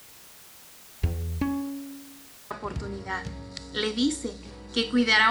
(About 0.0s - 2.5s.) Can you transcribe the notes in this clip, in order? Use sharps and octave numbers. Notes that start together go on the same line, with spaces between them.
E2
C#4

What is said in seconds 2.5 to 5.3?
oportunidad. Le dice que cuidará